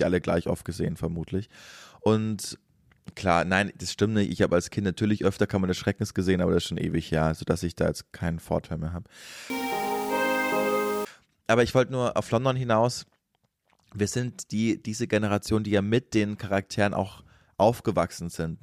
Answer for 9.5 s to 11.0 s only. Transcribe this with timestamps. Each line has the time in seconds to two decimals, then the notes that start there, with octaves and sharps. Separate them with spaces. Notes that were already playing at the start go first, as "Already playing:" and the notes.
Already playing: C4 A#4
9.72 G#3
10.11 D#4 C5
10.52 G#3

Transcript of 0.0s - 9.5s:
die alle gleich oft gesehen, vermutlich. Und klar, nein, das stimmt nicht. Ich habe als Kind natürlich öfter Kammer des Schreckens gesehen, aber das ist schon ewig her, sodass ich da jetzt keinen Vorteil mehr habe.